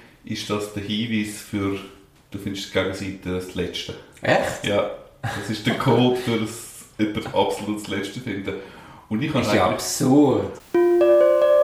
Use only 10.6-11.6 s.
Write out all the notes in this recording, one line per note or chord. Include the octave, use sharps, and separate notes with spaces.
F4
D5
C5
D5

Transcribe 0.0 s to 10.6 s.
ist das der Hinweis für, du findest die Gegenseite das Letzte. Echt? Ja, das ist der Code für das etwas absolut das Letzte finden. Und ich ist ja absurd.